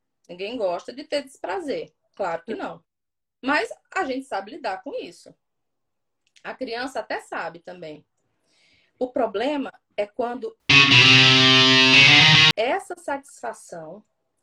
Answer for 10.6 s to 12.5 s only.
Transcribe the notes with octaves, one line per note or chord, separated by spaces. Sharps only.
C#3
B2
C3
C#3
D3
D#3
D#3